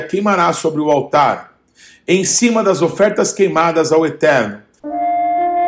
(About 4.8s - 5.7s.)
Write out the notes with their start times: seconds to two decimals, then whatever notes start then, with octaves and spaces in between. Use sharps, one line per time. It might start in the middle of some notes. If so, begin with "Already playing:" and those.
4.84 D4
4.89 D#4 F5
5.13 D#4
5.37 F4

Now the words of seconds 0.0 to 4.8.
queimará sobre o altar em cima das ofertas queimadas ao Eterno.